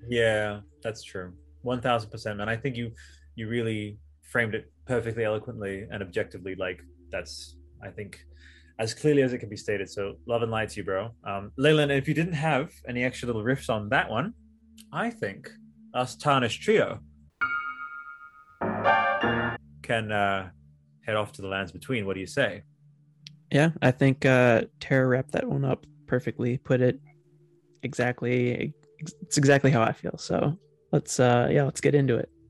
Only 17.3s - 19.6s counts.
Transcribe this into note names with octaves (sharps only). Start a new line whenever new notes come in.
D#6 F6 C#7
A1 G#2 F#3
C#5 D5 F5 G5 A5 G6
B1 E2 A#2 G#6 A6 F7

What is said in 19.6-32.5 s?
can uh, head off to the lands between. What do you say? Yeah, I think uh, Tara wrapped that one up perfectly. Put it exactly. It's exactly how I feel. So let's uh, yeah, let's get into it.